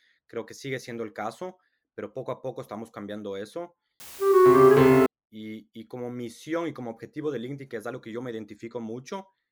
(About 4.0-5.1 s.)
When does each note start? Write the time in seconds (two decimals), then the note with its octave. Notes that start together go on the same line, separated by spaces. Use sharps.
4.21 G4
4.33 F#4
4.46 C3
4.54 C#3 G4
4.70 G#4
4.76 C3 A4
4.90 C#3